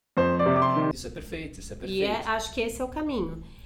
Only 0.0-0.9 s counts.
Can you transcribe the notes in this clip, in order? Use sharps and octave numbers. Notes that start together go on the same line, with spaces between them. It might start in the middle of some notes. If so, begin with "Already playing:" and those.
F2 C5
D5
C3
D6
C6
D#3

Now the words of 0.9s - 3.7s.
Isso é perfeito, isso é perfeito. E é, acho que esse é o caminho.